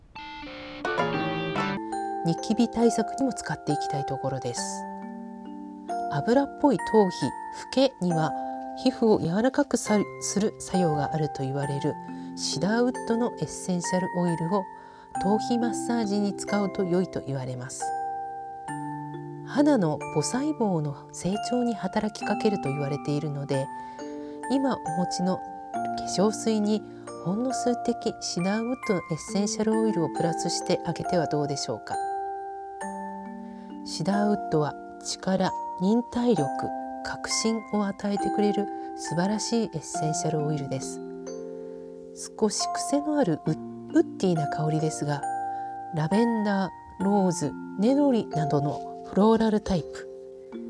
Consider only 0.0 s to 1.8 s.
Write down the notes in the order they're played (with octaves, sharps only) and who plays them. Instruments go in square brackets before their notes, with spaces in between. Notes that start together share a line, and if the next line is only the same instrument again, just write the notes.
[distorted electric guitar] D#4 A5
D4 C5
[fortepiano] F4 A4 D6 [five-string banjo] F#4 [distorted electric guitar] C#5 D#5
[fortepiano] A#2 G#4 B5 [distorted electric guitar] E3 [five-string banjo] C#5 D5 F5
[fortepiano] A2 D#3 [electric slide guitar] G4
[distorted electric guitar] D3 [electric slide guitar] G3 [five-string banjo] F#4 A4 C#5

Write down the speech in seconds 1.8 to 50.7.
ニキビ対策にも使っていきたいところです。油っぽい頭皮フけには皮膚を柔らかくする作用があると言われるシダーウッドのエッセンシャルオイルを頭皮マッサージに使うと良いと言われます。肌の母細胞の成長に働きかけると言われているので今お持ちの化粧水にほんの数滴シナーウッドのエッセンシャルオイルをプラスしてあげてはどうでしょうか。シダーウッドは力忍耐力確信を与えてくれる素晴らしいエッセンシャルオイルです。少し癖のあるウッディな香りですがラベンダーローズネロリなどのフローラルタイプ。